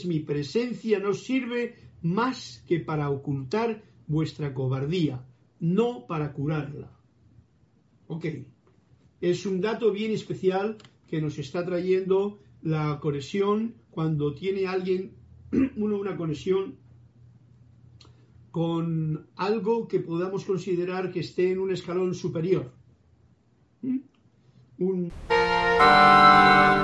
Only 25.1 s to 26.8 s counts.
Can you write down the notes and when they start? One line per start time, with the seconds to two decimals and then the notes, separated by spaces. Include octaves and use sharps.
25.29 F3 A#4
25.79 D#2 D3 G3 F#5 C6 E6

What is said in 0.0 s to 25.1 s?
mi presencia no sirve más que para ocultar vuestra cobardía, no para curarla. Ok, es un dato bien especial que nos está trayendo la conexión cuando tiene alguien uno una conexión con algo que podamos considerar que esté en un escalón superior. ¿Mm? un